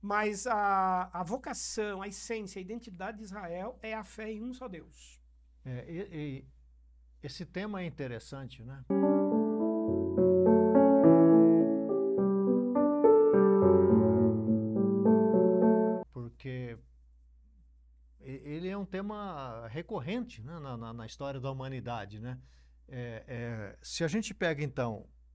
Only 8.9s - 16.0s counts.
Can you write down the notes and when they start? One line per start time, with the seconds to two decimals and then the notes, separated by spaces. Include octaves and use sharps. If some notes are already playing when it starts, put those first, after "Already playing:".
Already playing: G3 C#4
9.03 D4
9.31 A3
9.60 E4
9.88 F#2
10.18 F#3
10.46 A3
10.75 C#4
11.03 E3
11.32 A3
11.60 C#4
11.89 G4
12.18 G3
12.47 B3
12.75 D4
13.04 A4
13.33 G3
13.62 F#2
13.90 A2
14.18 A2
14.48 A2
14.76 G3
15.05 A3
15.33 F#3
15.62 A3